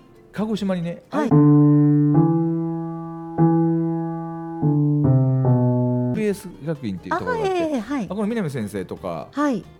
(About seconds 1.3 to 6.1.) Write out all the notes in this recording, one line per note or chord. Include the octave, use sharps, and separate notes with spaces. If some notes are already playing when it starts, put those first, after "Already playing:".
D3
E3
E3
D3
C3
B2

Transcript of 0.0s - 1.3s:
鹿児島にね、はい。